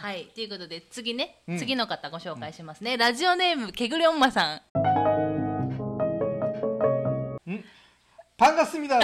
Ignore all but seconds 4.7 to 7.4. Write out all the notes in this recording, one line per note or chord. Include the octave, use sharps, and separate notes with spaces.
G#1 E5
F#5
D#3 G#5
D#5
D#3
G#1
C2
G#3
E3 D#5
G#3 C#5
A3 D#5
A3 C#5
D#5
C3 C#5
C2 D#5